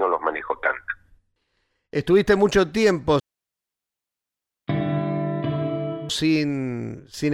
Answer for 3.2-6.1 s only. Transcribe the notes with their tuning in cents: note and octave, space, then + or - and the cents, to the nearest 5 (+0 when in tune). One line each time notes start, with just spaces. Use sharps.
D3 +25 G3 +0 E4 +35
D3 +0 E4 +0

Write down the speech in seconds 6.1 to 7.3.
sin, sin